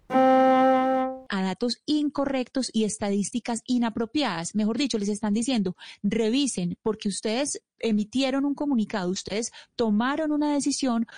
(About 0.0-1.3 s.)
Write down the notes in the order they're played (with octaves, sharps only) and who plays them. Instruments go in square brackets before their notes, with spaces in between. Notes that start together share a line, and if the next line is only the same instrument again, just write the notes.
[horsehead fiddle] C4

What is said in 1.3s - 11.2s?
a datos incorrectos y estadísticas inapropiadas. Mejor dicho, les están diciendo, revisen porque ustedes emitieron un comunicado, ustedes tomaron una decisión